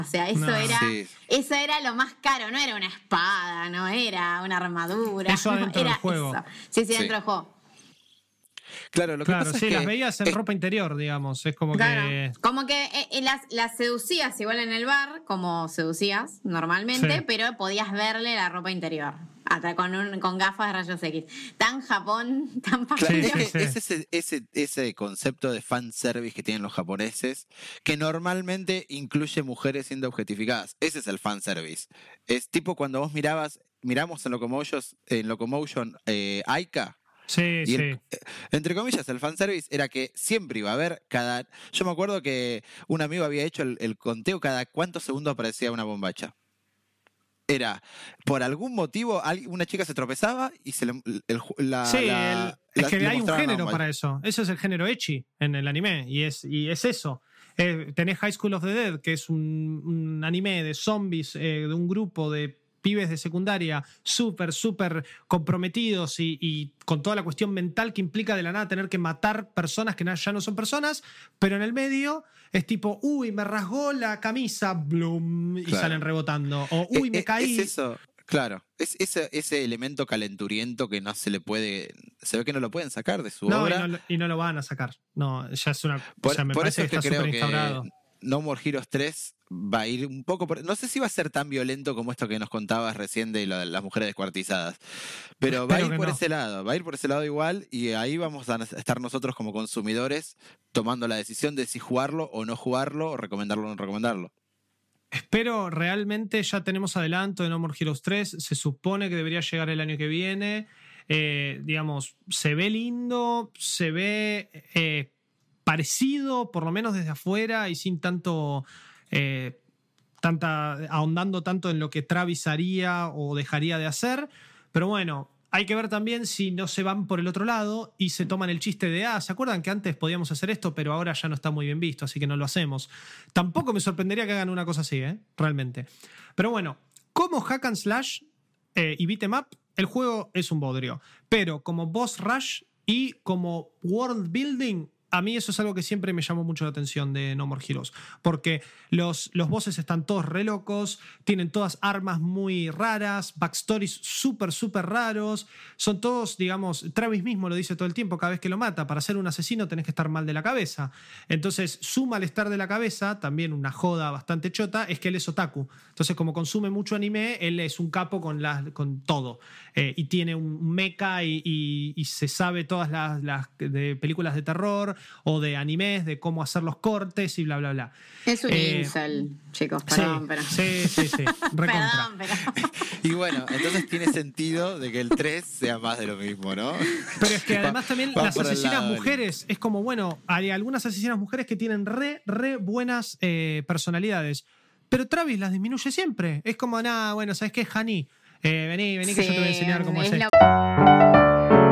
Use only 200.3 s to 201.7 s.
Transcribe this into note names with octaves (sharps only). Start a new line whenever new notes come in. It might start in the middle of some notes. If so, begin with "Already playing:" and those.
E5
F#2 F#5
D3 G3
F#5
E5
D2 D5
C#3 F#3 A3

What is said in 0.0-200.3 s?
O sea, eso No. era... Sí. Eso era lo más caro, no era una espada, no era una armadura. Eso adentro era del juego. eso. Sí, sí, Sí. dentro del juego. Claro, lo que Claro, pasa sí, es que las veías en es- ropa interior, digamos. Es como Claro. que... Como que eh, eh, las, las seducías igual en el bar, como seducías normalmente, Sí. pero podías verle la ropa interior. Hasta con, un, con gafas de rayos X. Tan Japón, tan Claro, Sí, es que es ese, ese, ese concepto de fanservice que tienen los japoneses, que normalmente incluye mujeres siendo objetificadas. Ese es el fanservice. Es tipo cuando vos mirabas, miramos en Locomotion, en Locomotion eh, Aika. Sí, Y sí. el- entre comillas, el fanservice era que siempre iba a haber cada. Yo me acuerdo que un amigo había hecho el, el conteo cada cuántos segundos aparecía una bombacha. Era, por algún motivo, una chica se tropezaba y se le, el- la, Sí, la- es la- que hay un género para eso. Eso es el género Echi en el anime. Y es, y es eso. Eh, tenés High School of the Dead, que es un, un anime de zombies, eh, de un grupo de pibes de secundaria súper, súper comprometidos y, y con toda la cuestión mental que implica de la nada tener que matar personas que ya no son personas, pero en el medio es tipo, uy, me rasgó la camisa, bloom, y Claro. salen rebotando. O, uy, Eh, me eh, caí. Es eso, claro. Es ese, ese elemento calenturiento que no se le puede. Se ve que no lo pueden sacar de su No, y obra. no, lo- y no lo van a sacar. No, ya es una. Por, ya me por parece eso es que está creo que instaurado. No More Heroes 3 va a ir un poco por... No sé si va a ser tan violento como esto que nos contabas recién de las mujeres descuartizadas, pero va a ir por no. ese lado, va a ir por ese lado igual y ahí vamos a estar nosotros como consumidores tomando la decisión de si jugarlo o no jugarlo, o recomendarlo o no recomendarlo. Espero realmente, ya tenemos adelanto de No More Heroes 3. Se supone que debería llegar el año que viene. Eh, digamos, se ve lindo, se ve eh, parecido, por lo menos desde afuera y sin tanto. Eh, tanta, ahondando tanto en lo que Travis haría o dejaría de hacer. Pero bueno, hay que ver también si no se van por el otro lado y se toman el chiste de, ah, ¿se acuerdan que antes podíamos hacer esto, pero ahora ya no está muy bien visto, así que no lo hacemos? Tampoco me sorprendería que hagan una cosa así, ¿eh? Realmente. Pero bueno, como hack and slash eh, y beat 'em up, el juego es un bodrio. Pero como boss rush y como world building, a mí eso es algo que siempre me llamó mucho la atención de No More Heroes. Porque los, los bosses están todos re locos, tienen todas armas muy raras, backstories súper, súper raros. Son todos, digamos, Travis mismo lo dice todo el tiempo cada vez que lo mata. Para ser un asesino tenés que estar mal de la cabeza. Entonces, su malestar de la cabeza, también una joda bastante chota, es que él es otaku. Entonces, como consume mucho anime, él es un capo con, las- con todo. Eh, y tiene un mecha y, y- y se sabe todas las, las de películas de terror o de animes, de cómo hacer los cortes y bla, bla, bla. Es un Eh, incel, chicos, Sí, perdón, pero. sí, sí, sí, recontra. Perdón, pero. Y bueno, entonces tiene sentido de que el 3 sea más de lo mismo, ¿no? Pero es que además también va las asesinas lado mujeres es como, bueno, hay algunas asesinas mujeres que tienen re, re buenas eh, personalidades. Pero Travis las disminuye siempre. Es como, nada, bueno, ¿sabes qué, Hani? Eh, vení, vení que yo te voy a enseñar cómo es, es esto.